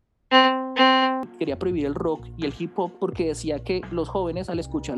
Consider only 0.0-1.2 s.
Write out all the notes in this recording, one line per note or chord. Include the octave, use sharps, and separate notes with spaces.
C4
C4